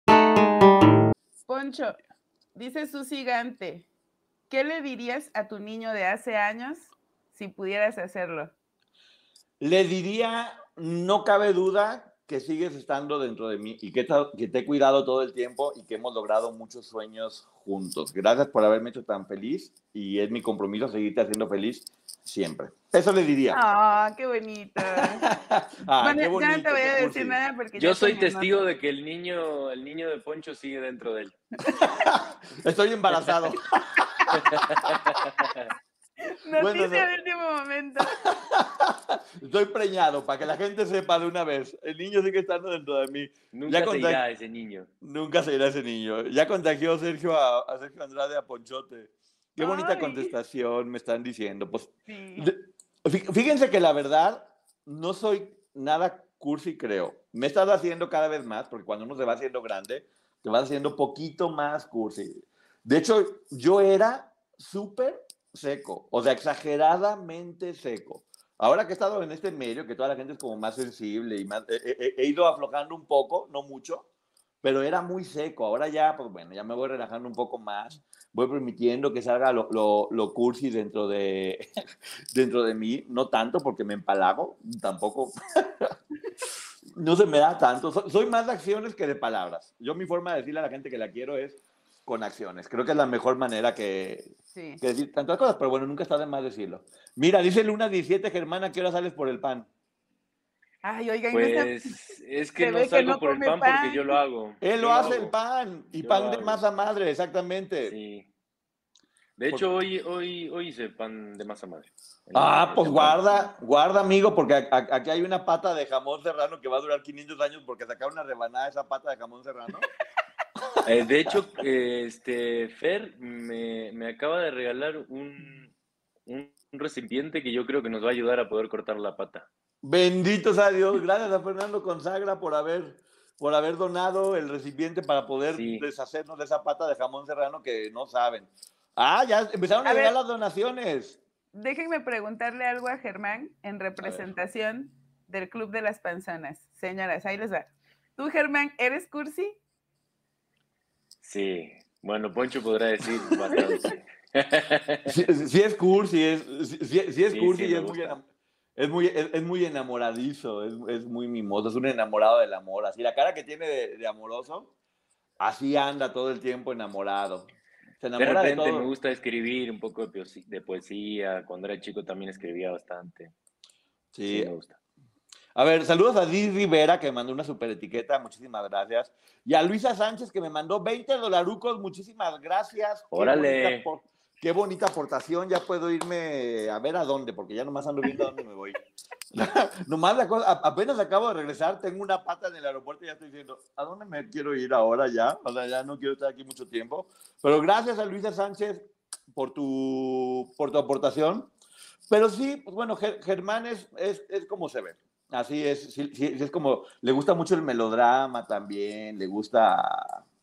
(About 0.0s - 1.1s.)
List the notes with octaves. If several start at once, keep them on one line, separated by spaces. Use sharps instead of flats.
A3 D#4 A4 F#5
G#3
G3
A2 D#3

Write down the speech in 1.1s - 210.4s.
Poncho, dice su gigante, ¿qué le dirías a tu niño de hace años si pudieras hacerlo? Le diría, no cabe duda que sigues estando dentro de mí y que, que te he cuidado todo el tiempo y que hemos logrado muchos sueños juntos. Gracias por haberme hecho tan feliz y es mi compromiso seguirte haciendo feliz siempre. Eso le diría. Ah, qué bonito. Ah, bueno, qué bonito, ya no te voy a decir cursi. nada porque Yo soy testigo de que el niño, el niño de Poncho sigue dentro de él. Estoy embarazado. Noticia Bueno, no. de último momento. Estoy preñado para que la gente sepa de una vez. El niño sigue estando dentro de mí. Nunca Ya se contact- irá ese niño. Nunca se irá ese niño. Ya contagió Sergio a, a Sergio Andrade a Ponchote. Qué bonita Ay. contestación me están diciendo. Pues Sí. fíjense que la verdad no soy nada cursi, creo. Me he estado haciendo cada vez más, porque cuando uno se va haciendo grande, te vas haciendo poquito más cursi. De hecho, yo era súper seco, o sea, exageradamente seco. Ahora que he estado en este medio, que toda la gente es como más sensible y más, he, ido aflojando un poco, no mucho, pero era muy seco. Ahora ya, pues bueno, ya me voy relajando un poco más, voy permitiendo que salga lo, lo, lo cursi dentro de, dentro de mí, no tanto porque me empalago, tampoco, no se me da tanto. So- soy más de acciones que de palabras. Yo mi forma de decirle a la gente que la quiero es con acciones. Creo que es la mejor manera que, Sí. que decir tantas cosas, pero bueno, nunca está de más decirlo. Mira, dice Luna 17, Germana, ¿a qué hora sales por el pan? Ay, oigan, Pues es que Se no que salgo no por el pan, pan. porque yo lo hago. Él Yo lo hace hago. el pan, y Yo pan de masa madre, exactamente. Sí. De hecho, hoy, hoy, hoy hice pan de masa madre. Ah, El- pues el- guarda, guarda, amigo, porque a- a- aquí hay una pata de jamón serrano que va a durar 500 años porque sacaron una rebanada de esa pata de jamón serrano. Eh, de hecho, este, Fer me, me acaba de regalar un, un recipiente que yo creo que nos va a ayudar a poder cortar la pata. Bendito sea Dios. Gracias a Fernando Consagra por haber, por haber donado el recipiente para poder Sí. deshacernos de esa pata de jamón serrano que no saben. Ah, ya empezaron a, A llegar ver. las donaciones. Déjenme preguntarle algo a Germán en representación del Club de las Panzonas. Señoras, ahí les va. ¿Tú, Germán, eres cursi? Sí, bueno, Poncho podrá decir bastante. Sí, sí es cursi, es, sí, sí- sí es Sí, cursi sí, y es muy, es, muy, es, es muy enamoradizo, es, es muy mimoso, es un enamorado del amor. Así la cara que tiene de, de amoroso, así anda todo el tiempo enamorado. Se De enamora de, repente todo. me gusta escribir un poco de poesía, de poesía. Cuando era chico también escribía bastante. Sí, Sí. me gusta. A ver, saludos a Liz Rivera que me mandó una super etiqueta, muchísimas gracias. Y a Luisa Sánchez que me mandó 20 dolarucos, muchísimas gracias. Órale. Qué bonita aportación, ya puedo irme a ver a dónde, porque ya nomás ando viendo a dónde me voy. nomás la cosa, apenas acabo de regresar, tengo una pata en el aeropuerto y ya estoy diciendo, ¿a dónde me quiero ir ahora ya? O sea, ya no quiero estar aquí mucho tiempo. Pero gracias a Luisa Sánchez por tu, por tu aportación. Pero sí, pues bueno, Ger- Germán es, es, es como se ve. Así es, sí, sí, sí, es como, le gusta mucho el melodrama también, le gusta,